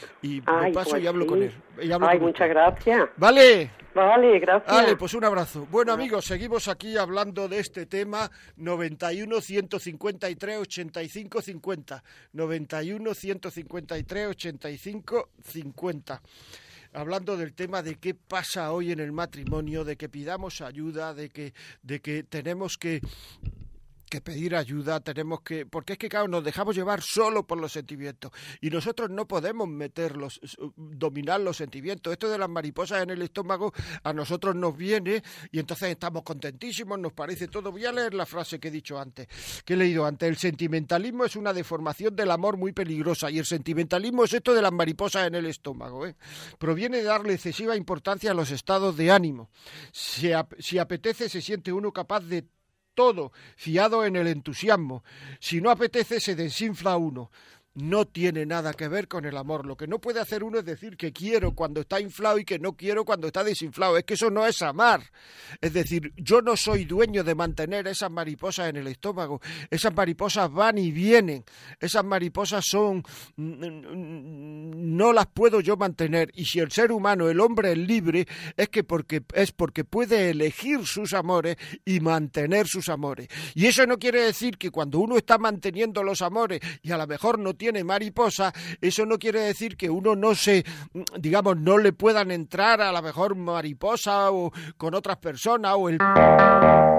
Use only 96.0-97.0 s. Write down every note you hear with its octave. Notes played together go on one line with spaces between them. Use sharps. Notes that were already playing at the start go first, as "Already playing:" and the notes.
Already playing: G3
D#2
G3
D#2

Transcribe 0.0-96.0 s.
Y me paso y pues hablo con él. Ay, muchas gracias. Vale. Vale, gracias. Vale, pues un abrazo. Bueno, amigos, seguimos aquí hablando de este tema 91 153 85 50. 91 153 85 50 hablando del tema de qué pasa hoy en el matrimonio, de que pidamos ayuda, de que, de que tenemos que que pedir ayuda, tenemos que, porque es que claro, nos dejamos llevar solo por los sentimientos y nosotros no podemos meterlos, dominar los sentimientos. Esto de las mariposas en el estómago a nosotros nos viene y entonces estamos contentísimos, nos parece todo. Voy a leer la frase que he dicho antes, que he leído antes. El sentimentalismo es una deformación del amor muy peligrosa y el sentimentalismo es esto de las mariposas en el estómago. ¿eh? Proviene de darle excesiva importancia a los estados de ánimo. Si, si apetece, se siente uno capaz de todo, fiado en el entusiasmo. Si no apetece, se desinfla uno no tiene nada que ver con el amor. Lo que no puede hacer uno es decir que quiero cuando está inflado y que no quiero cuando está desinflado. Es que eso no es amar. Es decir, yo no soy dueño de mantener esas mariposas en el estómago. Esas mariposas van y vienen. Esas mariposas son... no las puedo yo mantener. Y si el ser humano, el hombre es libre, es que porque es porque puede elegir sus amores y mantener sus amores. Y eso no quiere decir que cuando uno está manteniendo los amores y a lo mejor no tiene mariposa, eso no quiere decir que uno no se, digamos, no le puedan entrar a lo mejor mariposa o con otras personas o el